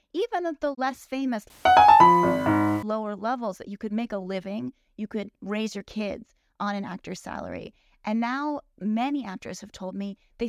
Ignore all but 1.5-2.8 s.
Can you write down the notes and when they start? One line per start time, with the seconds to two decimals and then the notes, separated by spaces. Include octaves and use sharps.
1.65 F#5
1.77 G#5
1.88 A5
2.00 F3 B5
2.23 G#1
2.46 G#2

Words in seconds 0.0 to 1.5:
even at the less famous